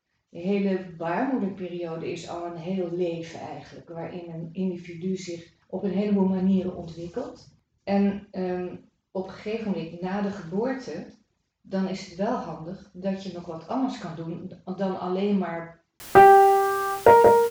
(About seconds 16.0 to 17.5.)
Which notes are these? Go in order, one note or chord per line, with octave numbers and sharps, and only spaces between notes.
G4
A#4
A#4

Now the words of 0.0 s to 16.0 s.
De hele baarmoederperiode is al een heel leven eigenlijk, waarin een individu zich op een heleboel manieren ontwikkelt. En ehm, op een gegeven moment na de geboorte, dan is het wel handig dat je nog wat anders kan doen dan alleen maar